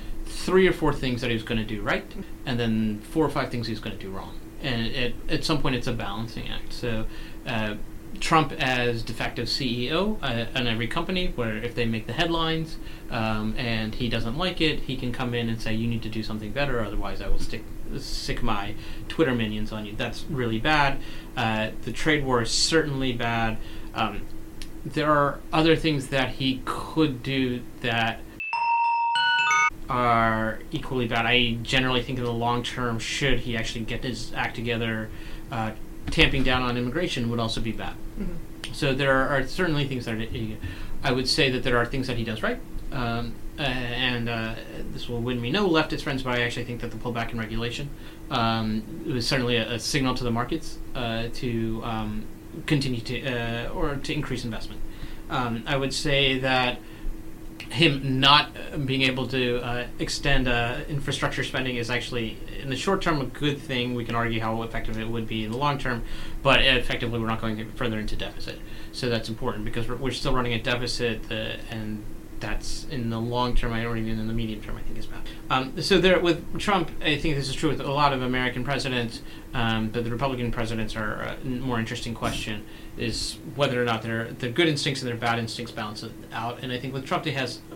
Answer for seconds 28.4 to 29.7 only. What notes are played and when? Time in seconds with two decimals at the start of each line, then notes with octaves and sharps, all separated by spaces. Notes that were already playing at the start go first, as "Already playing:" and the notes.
Already playing: E7
28.53 A#5
28.84 A#5
29.15 F#6 F#7
29.39 E7
29.47 D#6 C#7